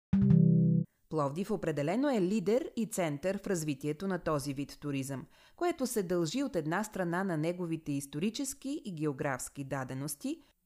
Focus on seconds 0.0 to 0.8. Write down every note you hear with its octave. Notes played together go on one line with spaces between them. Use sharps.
G3
C3
E3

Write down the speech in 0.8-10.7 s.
Пловдив определено е лидер и център в развитието на този вид туризъм, което се дължи от една страна на неговите исторически и географски дадености,